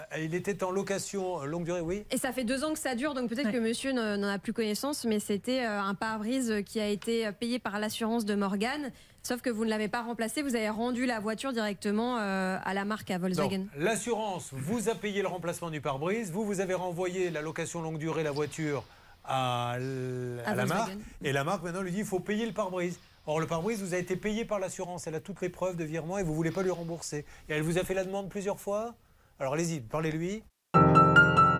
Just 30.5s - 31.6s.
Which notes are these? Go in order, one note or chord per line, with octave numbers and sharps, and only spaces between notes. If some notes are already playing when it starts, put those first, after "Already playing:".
F2 C3 D#3 E6
E6
F6
E6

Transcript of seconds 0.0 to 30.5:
il était en location longue durée, oui? Et ça fait deux ans que ça dure, donc peut-être que monsieur ne- n'en a plus connaissance, mais c'était euh, un pare-brise qui a été payé par l'assurance de Morgan. Sauf que vous ne l'avez pas remplacé, vous avez rendu la voiture directement euh, à la marque, à Volkswagen. L'assurance vous a payé le remplacement du pare-brise. Vous, vous avez renvoyé la location longue durée, la voiture, à, l- À à la marque. Et la marque, maintenant, lui dit il faut payer le pare-brise. Or, le pare-brise vous a été payé par l'assurance. Elle a toutes les preuves de virement et vous ne voulez pas lui rembourser. Et elle vous a fait la demande plusieurs fois? Alors, allez-y, parlez-lui.